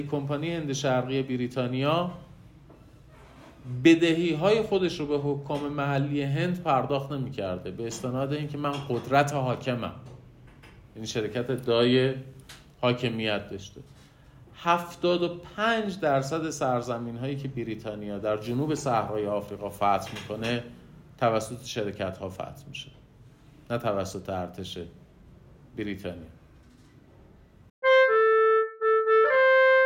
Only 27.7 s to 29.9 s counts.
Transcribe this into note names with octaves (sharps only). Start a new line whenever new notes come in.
C5
A4
A4
A4
D5
C5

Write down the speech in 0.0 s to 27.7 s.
کمپانی هند شرقی بریتانیا بدهی های خودش رو به حکام محلی هند پرداخت نمی کرده به استناد اینکه من قدرت حاکمم. این شرکت دای حاکمیت داشته. 75 درصد سرزمین هایی که بریتانیا در جنوب صحرای آفریقا فتح می‌کنه توسط شرکت ها فتح میشه. نه توسط ارتش بریتانیا.